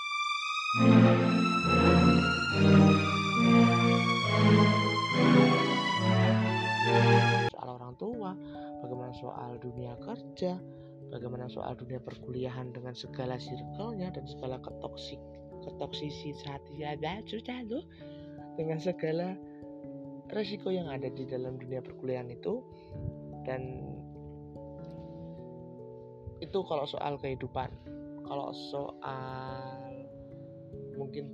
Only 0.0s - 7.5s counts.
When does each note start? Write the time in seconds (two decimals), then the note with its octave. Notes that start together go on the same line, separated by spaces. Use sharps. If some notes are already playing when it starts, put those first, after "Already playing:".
Already playing: D6
0.30 D#6
0.72 A#2 F3 A3 C4
1.17 E6
1.59 E2 C#3 F3 A#3 E6
2.03 F6
2.47 G2 D#3 G3 D#6
2.90 D6
3.34 A#2 F3 A#3
3.78 C#6
4.20 A2 E3 G#3 C6
5.07 C#3 E3 G3 B3 C#6
5.51 B5
5.94 A2 F#3 A3
6.38 A5
6.80 A#2 G3 A#3 G#5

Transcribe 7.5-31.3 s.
soal orang tua, bagaimana soal dunia kerja, bagaimana soal dunia perkuliahan dengan segala circle-nya dan segala ketoksik ketoksisitasan susah loh dengan segala resiko yang ada di dalam dunia perkuliahan itu. Dan itu kalau soal kehidupan. Kalau soal mungkin